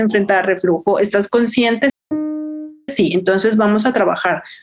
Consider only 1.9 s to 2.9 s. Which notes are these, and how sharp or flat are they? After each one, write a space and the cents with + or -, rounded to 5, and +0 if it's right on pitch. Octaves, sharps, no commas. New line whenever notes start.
D#4 -30